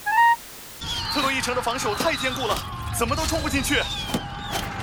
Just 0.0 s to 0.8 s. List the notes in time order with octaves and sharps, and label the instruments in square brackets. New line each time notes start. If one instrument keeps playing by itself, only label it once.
[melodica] G#5
A5
A#5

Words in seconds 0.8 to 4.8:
特洛伊城的防守太坚固了，怎么都冲不进去。